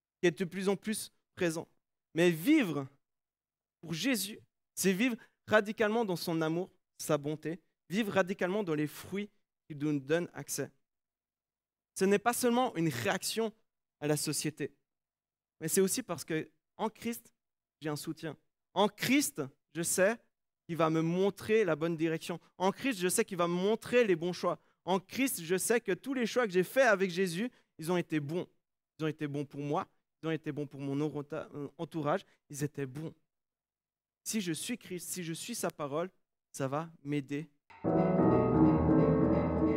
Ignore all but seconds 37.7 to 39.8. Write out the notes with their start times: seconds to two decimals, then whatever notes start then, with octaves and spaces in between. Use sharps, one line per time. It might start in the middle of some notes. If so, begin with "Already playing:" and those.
37.84 A1 A2 F#3 B3 E4
38.18 C2 B2 A3 D#4
38.52 E1 D#2 D#3
38.86 E2 D#3 A3 C4
39.20 E1 E2 D#3
39.54 D#3 A3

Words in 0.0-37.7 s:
qui est de plus en plus présent. Mais vivre pour Jésus, c'est vivre radicalement dans son amour, sa bonté, vivre radicalement dans les fruits qu'il nous donne accès. Ce n'est pas seulement une réaction à la société, mais c'est aussi parce que en Christ, j'ai un soutien. En Christ, je sais qu'il va me montrer la bonne direction. En Christ, je sais qu'il va me montrer les bons choix. En Christ, je sais que tous les choix que j'ai faits avec Jésus, ils ont été bons. Ils ont été bons pour moi, ils ont été bons pour mon entourage, ils étaient bons. Si je suis Christ, si je suis sa parole, ça va m'aider